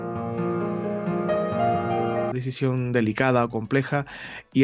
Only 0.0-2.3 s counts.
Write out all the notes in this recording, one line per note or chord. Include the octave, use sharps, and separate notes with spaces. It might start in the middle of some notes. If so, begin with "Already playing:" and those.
Already playing: A#2 F3 G#3
A#2
F3
G#3
G#3
F3
G#3 D#5
A#2
F5
A#2
G5
G#3
D#5